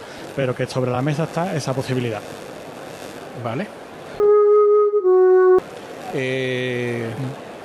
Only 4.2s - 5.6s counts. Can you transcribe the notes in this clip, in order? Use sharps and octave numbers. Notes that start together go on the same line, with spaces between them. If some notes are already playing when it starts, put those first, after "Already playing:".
Already playing: G#4
G#4
F#4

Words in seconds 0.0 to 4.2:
pero que sobre la mesa está esa posibilidad. Vale.